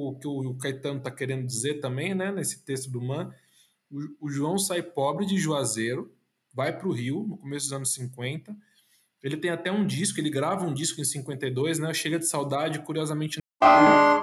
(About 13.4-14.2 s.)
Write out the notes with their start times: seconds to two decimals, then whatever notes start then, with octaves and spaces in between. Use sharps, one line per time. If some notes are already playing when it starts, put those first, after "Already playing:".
13.62 D4 E5 G5 C6 D#6
13.74 D#3
13.86 G#3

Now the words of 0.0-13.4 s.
o que o Caetano está querendo dizer também, né? Nesse texto do Man. O, o João sai pobre de Juazeiro, vai para o Rio no começo dos anos 50 ele tem até um disco, ele grava um disco em 52, né? Chega de Saudade, curiosamente